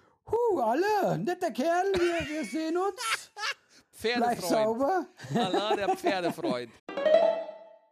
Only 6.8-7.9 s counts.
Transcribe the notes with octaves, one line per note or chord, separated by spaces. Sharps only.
G4
C#5
D#5
E5
A5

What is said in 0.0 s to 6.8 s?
hu, alle, netter Kerl, wir, wir sehen uns. Bleib Pferdefreund. sauber. Allah der Pferdefreund.